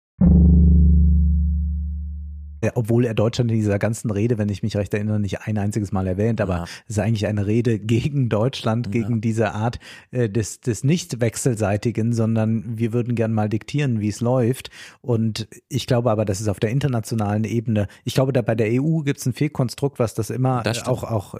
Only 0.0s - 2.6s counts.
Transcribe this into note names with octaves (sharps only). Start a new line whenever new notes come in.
D2 F3 G3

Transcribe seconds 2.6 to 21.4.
äh, obwohl er Deutschland in dieser ganzen Rede, wenn ich mich recht erinnere, nicht ein einziges Mal erwähnt, aber Ja. es ist eigentlich eine Rede gegen Deutschland, gegen diese Art äh, des, des nicht wechselseitigen, sondern wir würden gern mal diktieren, wie es läuft. Und ich glaube aber, das ist auf der internationalen Ebene, ich glaube, da bei der EU gibt es ein Fehlkonstrukt, was das immer Das äh, auch, auch